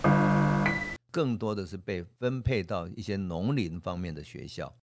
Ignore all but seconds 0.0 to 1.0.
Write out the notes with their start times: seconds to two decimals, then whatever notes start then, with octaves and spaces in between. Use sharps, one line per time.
0.04 G1
0.66 B6